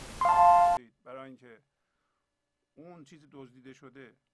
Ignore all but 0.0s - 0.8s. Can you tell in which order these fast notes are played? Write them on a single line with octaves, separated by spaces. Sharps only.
C6 F5 A5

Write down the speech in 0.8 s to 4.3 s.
اید. برای اینکه اون چیز دزدیده شده